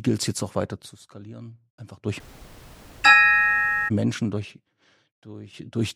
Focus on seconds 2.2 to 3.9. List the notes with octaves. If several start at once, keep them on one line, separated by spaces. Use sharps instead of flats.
G#5 E6 G#6 A#6 E7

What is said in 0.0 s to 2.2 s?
gilt es jetzt auch weiter zu skalieren. Einfach durch